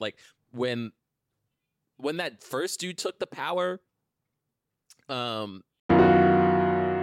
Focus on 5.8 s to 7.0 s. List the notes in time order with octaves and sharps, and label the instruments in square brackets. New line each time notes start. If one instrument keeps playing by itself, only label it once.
[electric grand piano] F#2 D#3 F#3 B3 E4 [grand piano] F4
[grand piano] F#4
F4